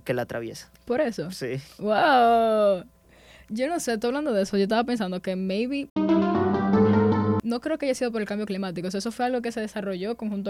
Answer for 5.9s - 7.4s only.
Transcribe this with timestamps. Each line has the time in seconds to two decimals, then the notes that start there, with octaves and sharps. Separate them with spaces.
5.96 G3 D#4
6.09 E4
6.16 G3
6.22 F4
6.35 G2 F#4
6.53 G2 G4
6.73 G#2 A4
6.93 A3 A#4
7.12 G#2 A4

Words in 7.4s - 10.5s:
no creo que haya sido por el cambio climático. O sea, ¿Eso fue algo que se desarrolló conjunto